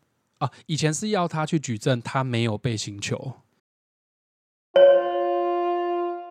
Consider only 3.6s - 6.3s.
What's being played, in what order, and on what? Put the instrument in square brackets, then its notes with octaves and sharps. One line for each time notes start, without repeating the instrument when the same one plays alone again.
[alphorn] F4 [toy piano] C#5